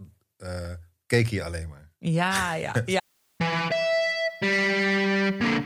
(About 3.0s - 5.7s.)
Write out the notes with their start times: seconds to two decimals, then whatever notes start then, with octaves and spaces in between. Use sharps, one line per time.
3.41 E3
3.72 E5
4.43 G3
5.41 A#2 D3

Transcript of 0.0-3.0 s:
eh, keek hij alleen maar. ja, ja, ja.